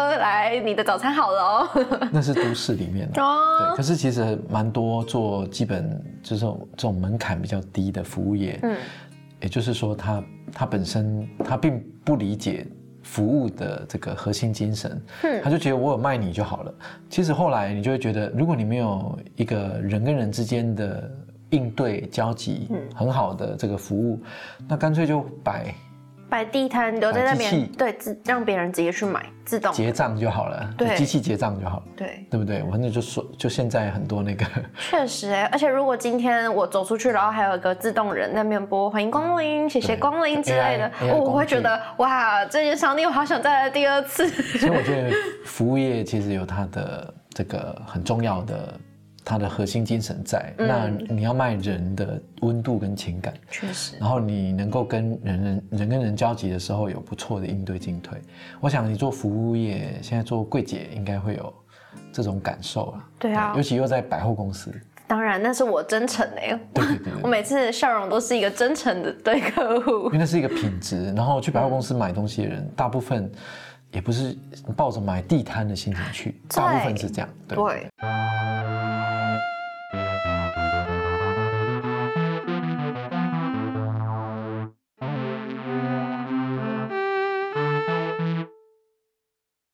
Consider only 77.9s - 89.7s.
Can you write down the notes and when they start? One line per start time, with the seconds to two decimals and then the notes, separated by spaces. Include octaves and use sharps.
78.02 A2 G5
78.66 F5
79.93 G2 E5
80.24 F2
80.56 E2 F5
80.72 F2
80.88 F2 A4
81.04 F2
81.20 G2
81.36 A2
81.52 A2
81.67 B2
81.83 B2 A4
82.16 E3
82.47 F3 B3
82.62 E3
82.78 D3
82.95 B2
83.11 F3 B3
83.32 E3
83.42 C4
83.53 A2
83.74 A2
85.01 C3 A3
85.08 D3
85.16 C3
85.65 B3
86.28 C4
86.60 A3
86.92 G4
87.55 D3 A4
87.88 E3
88.19 E3